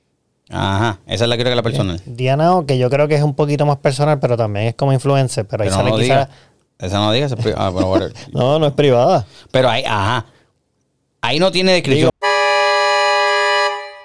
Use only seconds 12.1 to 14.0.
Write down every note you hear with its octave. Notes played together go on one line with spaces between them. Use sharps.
G#4 D5 B5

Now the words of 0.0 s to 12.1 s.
Ajá, esa es la que creo que es la personal. Diana O, que yo creo que es un poquito más personal, pero también es como influencer. Pero ahí no sale quizás. Esa no diga. esa es pri- ah, bueno. No, no es privada. Pero ahí, ajá. Ahí no tiene descripción.